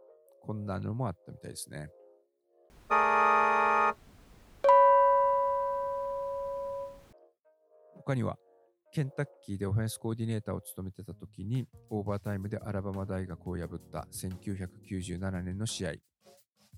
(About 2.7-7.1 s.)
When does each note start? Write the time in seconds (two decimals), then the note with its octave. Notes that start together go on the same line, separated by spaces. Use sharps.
2.91 A3 G#4 A#4 D5 D#6
4.64 C#5 B5